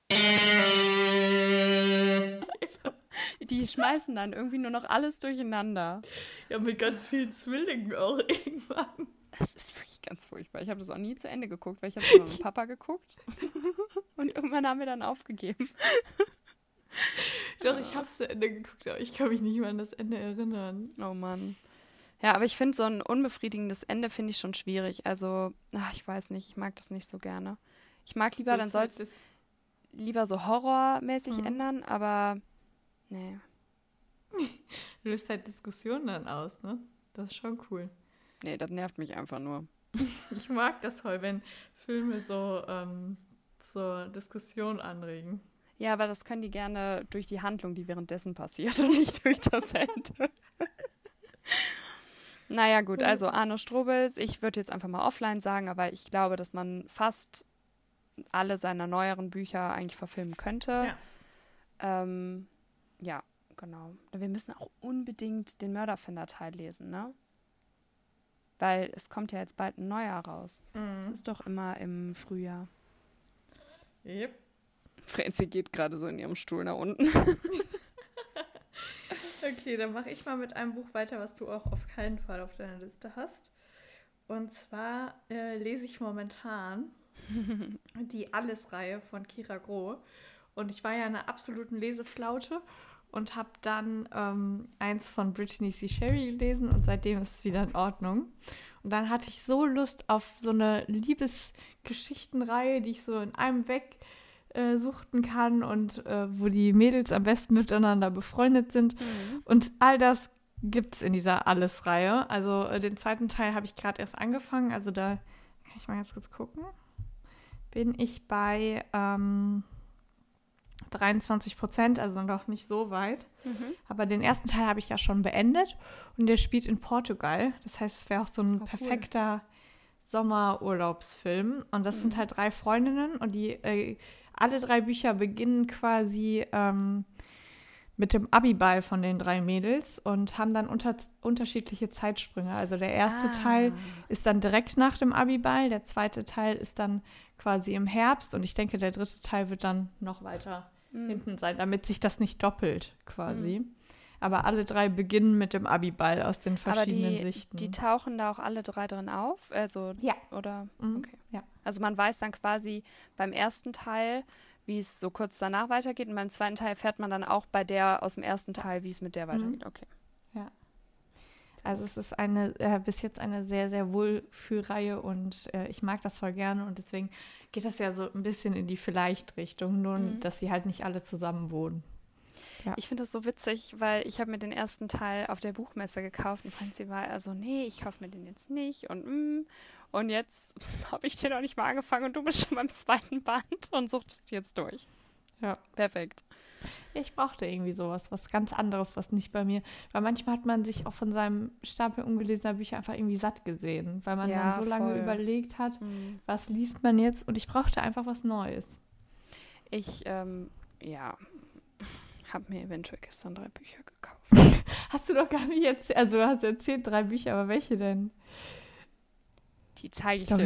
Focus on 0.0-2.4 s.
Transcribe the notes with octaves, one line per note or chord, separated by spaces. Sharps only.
G3
G#3
G#3
G3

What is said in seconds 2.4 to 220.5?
hin? Die schmeißen dann irgendwie nur noch alles durcheinander. Ja, mit ganz vielen Zwillingen auch irgendwann. Das ist wirklich ganz furchtbar. Ich habe das auch nie zu Ende geguckt, weil ich habe immer mit Papa geguckt. Und irgendwann haben wir dann aufgegeben. Doch, ich habe es zu Ende geguckt, aber ich kann mich nicht mehr an das Ende erinnern. Oh Mann. Ja, aber ich finde so ein unbefriedigendes Ende finde ich schon schwierig. Also, ach, ich weiß nicht, ich mag das nicht so gerne. Ich mag lieber, dann soll es lieber so horrormäßig mhm. ändern, aber nee. Löst halt Diskussionen dann aus, ne? Das ist schon cool. Nee, das nervt mich einfach nur. ich mag das voll, wenn Filme so ähm, zur Diskussion anregen. Ja, aber das können die gerne durch die Handlung, die währenddessen passiert und nicht durch das Ende. naja, gut, also Arno Strobels, ich würde jetzt einfach mal offline sagen, aber ich glaube, dass man fast alle seiner neueren Bücher eigentlich verfilmen könnte. Ja, ähm, ja genau. Wir müssen auch unbedingt den Mörderfinder-Teil lesen, ne? Weil es kommt ja jetzt bald ein neuer raus. Mhm. Es ist doch immer im Frühjahr. Yep. Franzi geht gerade so in ihrem Stuhl nach unten. okay, dann mache ich mal mit einem Buch weiter, was du auch auf keinen Fall auf deiner Liste hast. Und zwar äh, lese ich momentan die Alles-Reihe von Kira Groh. Und ich war ja in einer absoluten Leseflaute und habe dann ähm, eins von Brittany C. Sherry gelesen und seitdem ist es wieder in Ordnung. Und dann hatte ich so Lust auf so eine Liebesgeschichtenreihe, die ich so in einem weg äh, suchten kann und äh, wo die Mädels am besten miteinander befreundet sind. Mhm. Und all das gibt es in dieser Alles-Reihe. Also äh, den zweiten Teil habe ich gerade erst angefangen. Also da kann ich mal ganz kurz gucken. Bin ich bei ähm, 23 Prozent, also noch nicht so weit. Mhm. Aber den ersten Teil habe ich ja schon beendet und der spielt in Portugal. Das heißt, es wäre auch so ein oh, perfekter cool. Sommerurlaubsfilm. Und das mhm. sind halt drei Freundinnen und die äh, alle drei Bücher beginnen quasi ähm, mit dem Abiball von den drei Mädels und haben dann unter, unterschiedliche Zeitsprünge. Also der erste ah. Teil ist dann direkt nach dem Abiball, der zweite Teil ist dann quasi im Herbst und ich denke, der dritte Teil wird dann noch weiter mhm. hinten sein, damit sich das nicht doppelt quasi. Mhm. Aber alle drei beginnen mit dem Abiball aus den verschiedenen Aber die, Sichten. Die tauchen da auch alle drei drin auf? Also, ja. Oder? Mhm. Okay. Ja. Also man weiß dann quasi beim ersten Teil, wie es so kurz danach weitergeht. Und beim zweiten Teil fährt man dann auch bei der aus dem ersten Teil, wie es mit der weitergeht. Mhm. Okay. Also es ist eine äh, bis jetzt eine sehr, sehr Wohlfühlreihe und äh, ich mag das voll gerne und deswegen geht das ja so ein bisschen in die Vielleicht-Richtung, nur mhm. dass sie halt nicht alle zusammen wohnen. Ja. Ich finde das so witzig, weil ich habe mir den ersten Teil auf der Buchmesse gekauft und Franzi war also, nee, ich kaufe mir den jetzt nicht und mm. Und jetzt habe ich den noch nicht mal angefangen und du bist schon beim zweiten Band und suchtest jetzt durch. Ja. Perfekt. Ich brauchte irgendwie sowas, was ganz anderes, was nicht bei mir. Weil manchmal hat man sich auch von seinem Stapel ungelesener Bücher einfach irgendwie satt gesehen, weil man ja, dann so lange voll. überlegt hat, mhm. was liest man jetzt und ich brauchte einfach was Neues. Ich, ähm, ja, habe mir eventuell gestern drei Bücher gekauft. hast du doch gar nicht erzählt, also du hast erzählt drei Bücher, aber welche denn? Die zeige ich, ich glaub, dir.